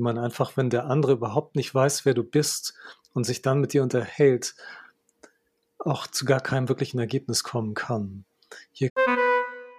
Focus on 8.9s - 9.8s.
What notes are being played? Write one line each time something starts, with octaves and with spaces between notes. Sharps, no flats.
C5
B3
B4